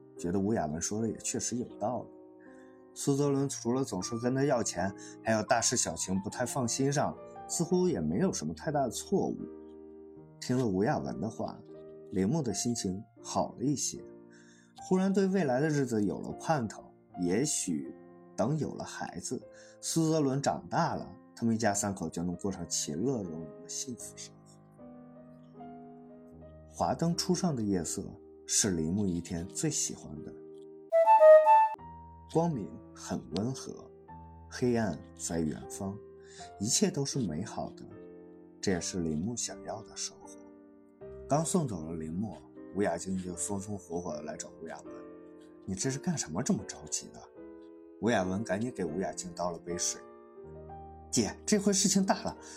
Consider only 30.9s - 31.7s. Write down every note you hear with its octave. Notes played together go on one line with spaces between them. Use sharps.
E5
A5
D#5
A5